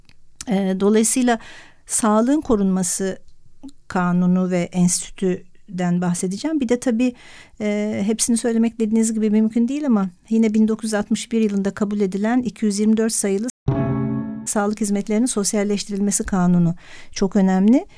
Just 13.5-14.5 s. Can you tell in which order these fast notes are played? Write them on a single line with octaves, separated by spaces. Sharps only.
C3 D4 C#4 A3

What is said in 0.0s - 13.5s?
E, dolayısıyla sağlığın korunması kanunu ve enstitüden bahsedeceğim. Bir de tabii e, hepsini söylemek dediğiniz gibi mümkün değil ama yine 1961 yılında kabul edilen 224 sayılı